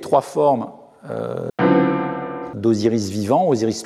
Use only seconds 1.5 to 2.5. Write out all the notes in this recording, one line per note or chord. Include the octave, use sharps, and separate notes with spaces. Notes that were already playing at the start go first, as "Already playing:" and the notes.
C#2 F#2 D3 E3 B3 C4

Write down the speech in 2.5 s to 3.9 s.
d'Osiris vivant, Osiris